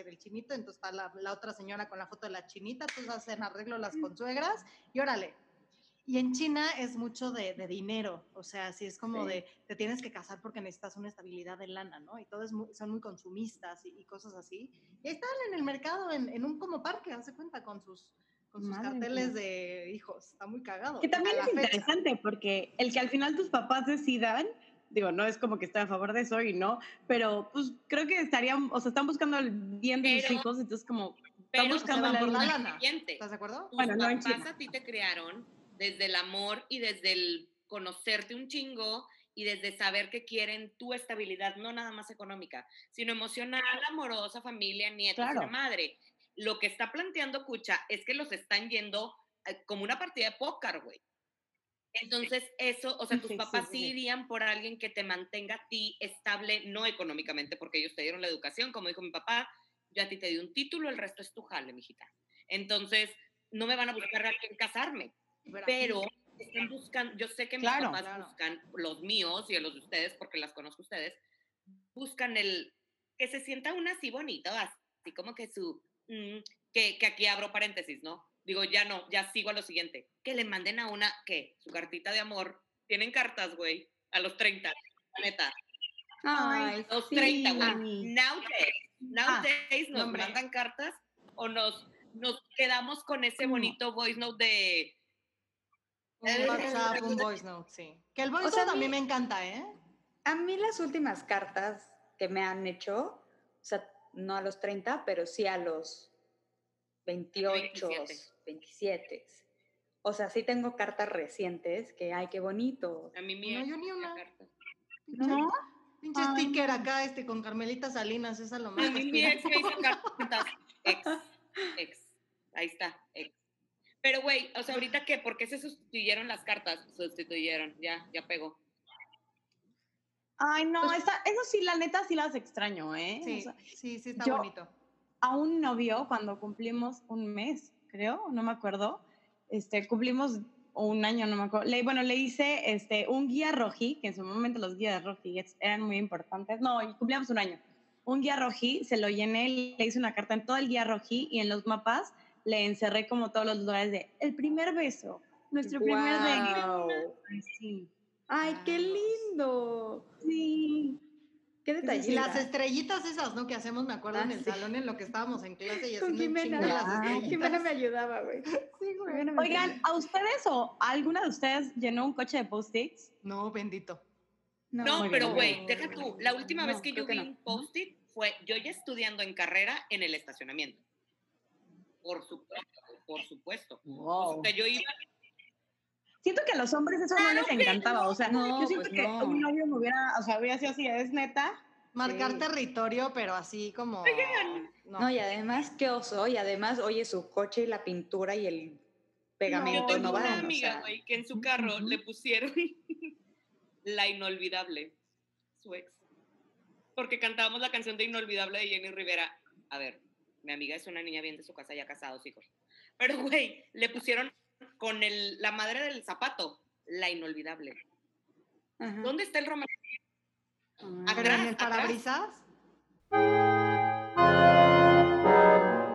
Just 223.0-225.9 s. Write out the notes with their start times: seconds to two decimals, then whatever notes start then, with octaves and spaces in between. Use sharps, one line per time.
223.13 A2 G#4 G5
224.17 F2 C#3 F4 C6 D#6 F#6
225.24 F#3 G3 B3 D#4 G#4
225.67 A#2